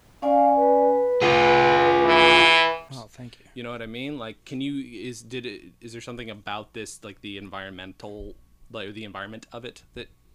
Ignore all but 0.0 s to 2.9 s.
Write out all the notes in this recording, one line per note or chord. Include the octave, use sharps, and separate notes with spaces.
C#4 D5 F5 G#5
B4
F4 G#4 G#5
E3